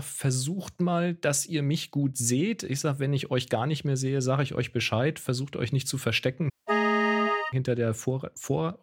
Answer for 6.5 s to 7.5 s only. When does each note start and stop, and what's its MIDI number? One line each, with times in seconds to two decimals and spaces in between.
6.68 7.26 57
6.68 7.40 68
6.68 7.49 75
6.68 7.49 82